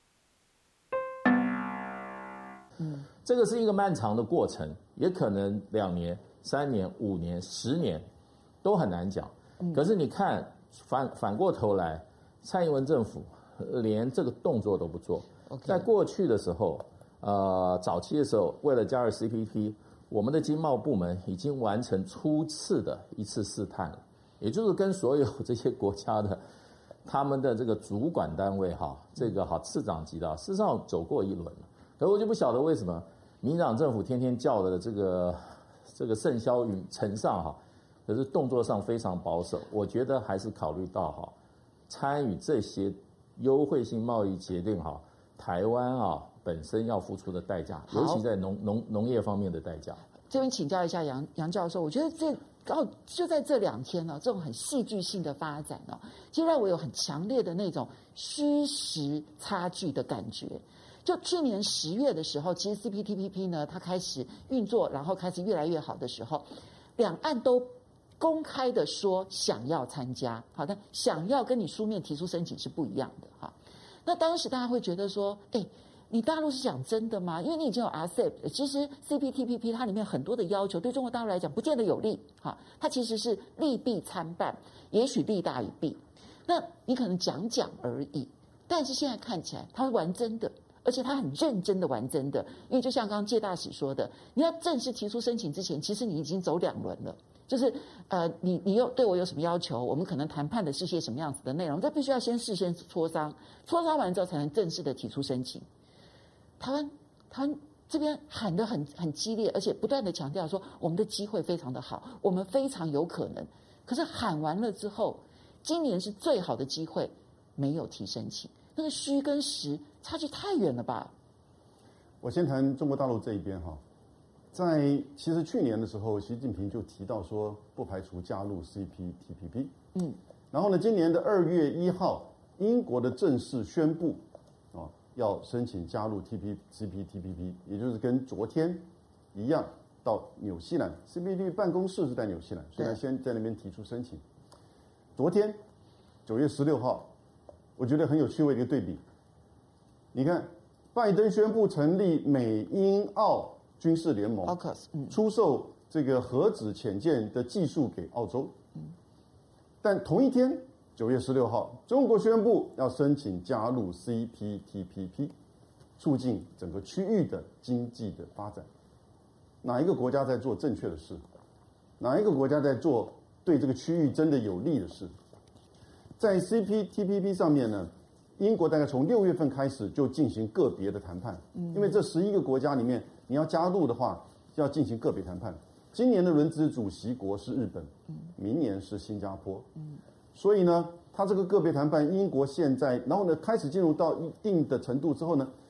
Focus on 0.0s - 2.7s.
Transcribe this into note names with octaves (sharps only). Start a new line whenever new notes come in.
C5
C2 B3 A6